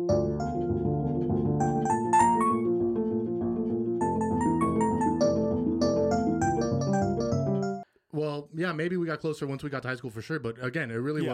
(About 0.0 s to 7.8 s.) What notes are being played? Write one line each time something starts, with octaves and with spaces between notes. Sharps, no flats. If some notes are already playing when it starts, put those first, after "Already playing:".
Already playing: F3
D2 D5
D3
E1 F5
F3
D2
D3
E1
F3
D2
D3
A#1 G5
A3
G5
A#2 A5
F3
A5
A#1 A#5
A3
C#6
A#2
F3
A#1
A3
A#2
F3
A#1
A3
A#2
F3
F1 A5
A3
A5
E2
E3 A#5
F1 C#6
A3
A#5
E2
A5
E3
F1 D5
A3
E2
E3
F1 D5
A3
E2 F5
E3
C#2 G5
A#3 D5
C#3
D5
G3
G5
C#2 F5
A#3 D5
C#3 E5
G3
F5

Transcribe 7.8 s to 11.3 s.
well, yeah, maybe we got closer once we got to high school for sure. But again, it really Yeah.